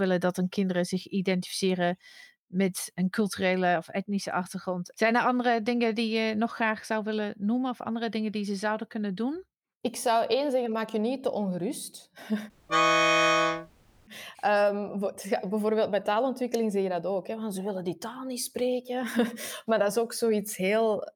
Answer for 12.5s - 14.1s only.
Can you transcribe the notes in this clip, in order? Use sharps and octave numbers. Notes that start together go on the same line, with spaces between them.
E3 D#5 C#6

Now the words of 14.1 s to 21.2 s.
um, bijvoorbeeld bij taalontwikkeling zeg je dat ook. Hè, want ze willen die taal niet spreken. maar dat is ook zoiets heel...